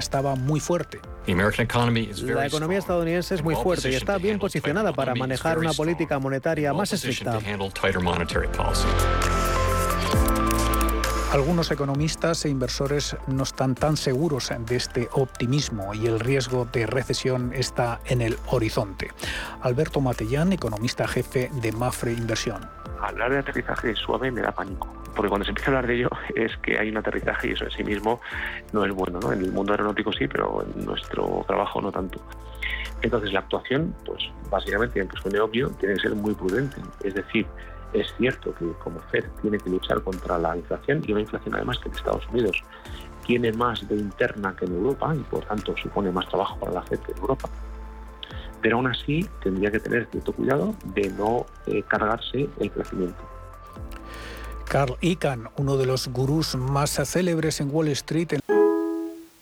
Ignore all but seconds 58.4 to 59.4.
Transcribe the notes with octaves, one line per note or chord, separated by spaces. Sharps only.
E4 G#4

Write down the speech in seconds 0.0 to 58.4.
estaba muy fuerte. La economía estadounidense es muy fuerte y está bien posicionada para manejar una política monetaria más estricta. Algunos economistas e inversores no están tan seguros de este optimismo y el riesgo de recesión está en el horizonte. Alberto Matellán, economista jefe de Mafre Inversión. Hablar de aterrizaje suave me da pánico, porque cuando se empieza a hablar de ello es que hay un aterrizaje y eso en sí mismo no es bueno. ¿no? En el mundo aeronáutico sí, pero en nuestro trabajo no tanto. Entonces la actuación, pues básicamente, pues suene obvio, tiene que ser muy prudente. Es decir, es cierto que como FED tiene que luchar contra la inflación y una inflación además que en Estados Unidos tiene más de interna que en Europa y por tanto supone más trabajo para la FED que en Europa. Pero aún así tendría que tener cierto cuidado de no eh, cargarse el crecimiento. Carl Icahn, uno de los gurús más célebres en Wall Street en